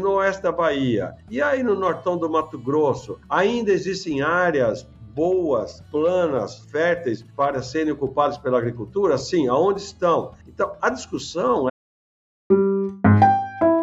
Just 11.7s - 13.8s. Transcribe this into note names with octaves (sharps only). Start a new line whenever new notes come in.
G3
G#2
G5
E4